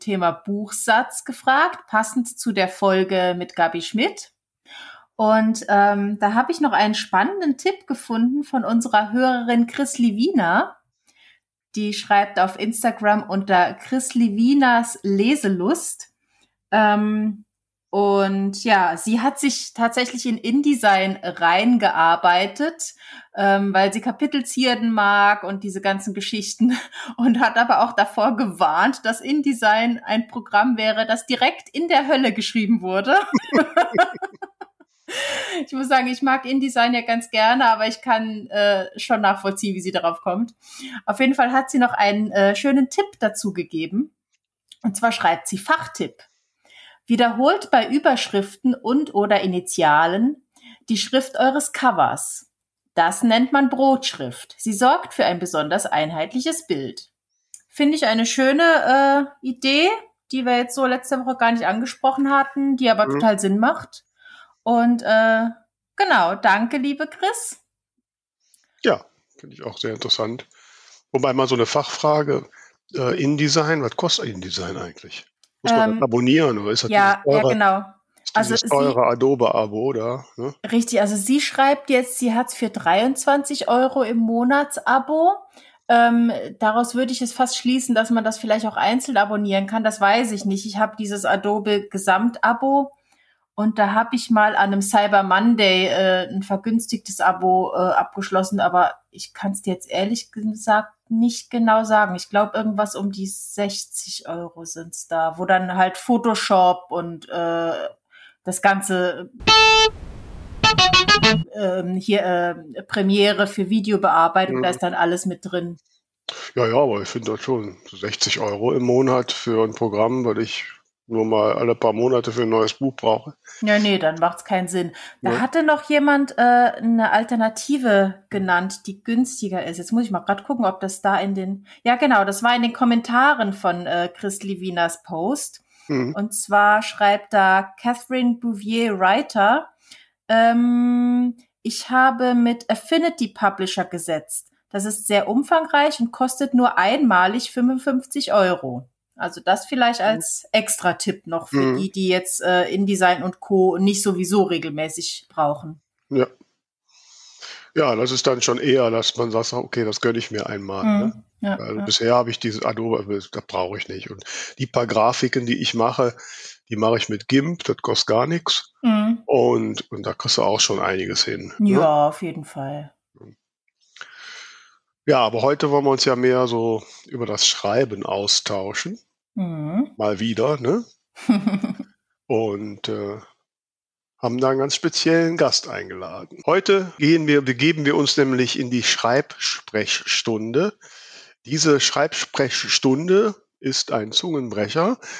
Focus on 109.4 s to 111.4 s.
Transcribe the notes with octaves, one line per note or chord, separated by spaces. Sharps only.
A4
A4
F#4
F#4
G#4
A3